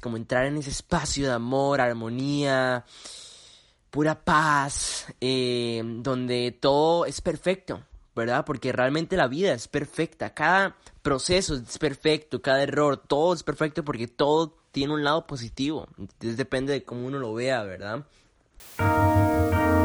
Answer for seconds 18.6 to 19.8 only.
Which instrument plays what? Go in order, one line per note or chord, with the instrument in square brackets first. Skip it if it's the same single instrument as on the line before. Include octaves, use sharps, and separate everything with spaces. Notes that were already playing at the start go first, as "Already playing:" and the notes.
[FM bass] F#2 [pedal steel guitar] A#3 D#4 A#4
[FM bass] F#2
F#2
F2
[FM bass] F2 [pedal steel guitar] A#3 D#4 A#4